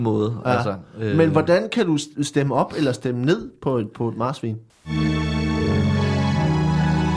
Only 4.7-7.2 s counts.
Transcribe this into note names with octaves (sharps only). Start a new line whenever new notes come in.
D#2 D#3 A3 A5 C#6
A5 C#6
F#2 C#3 G#3
G#5 B5
D#2 D#3 F#3
F#5 A5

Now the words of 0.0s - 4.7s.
måde. Ja. Altså, Øh. Men hvordan kan du stemme op eller stemme ned på et, på et marsvin?